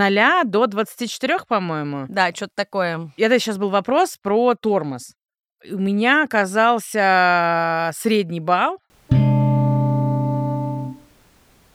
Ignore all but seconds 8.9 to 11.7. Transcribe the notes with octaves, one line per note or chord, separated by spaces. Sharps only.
C3 G#3 D4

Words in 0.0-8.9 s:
0 до 20 24, по-моему. Да, что-то такое. Это сейчас был вопрос про тормоз. У меня оказался средний балл,